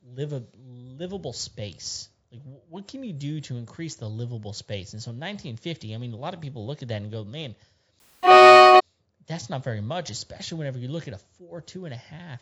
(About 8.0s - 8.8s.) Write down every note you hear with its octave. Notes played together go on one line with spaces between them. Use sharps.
F#4 D#5